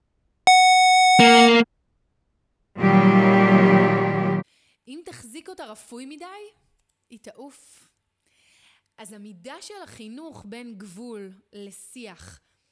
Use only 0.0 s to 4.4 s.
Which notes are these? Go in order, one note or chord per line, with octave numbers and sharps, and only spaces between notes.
F#5
A#3
A#2 D#3 F#3 G3 G4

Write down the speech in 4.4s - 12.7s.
אם תחזיק אותה רפוי מדי, היא תעוף. אז המידה של החינוך בין גבול לשיח,